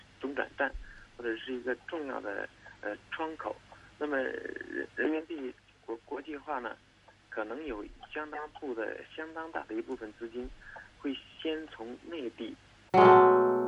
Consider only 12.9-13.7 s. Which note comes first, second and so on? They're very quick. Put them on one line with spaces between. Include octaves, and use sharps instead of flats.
F#3 G#3 B2 A3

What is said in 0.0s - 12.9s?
中转站，或者是一个重要的呃窗口。那么人人民币国国际化呢，可能有相当部的相当大的一部分资金，会先从内地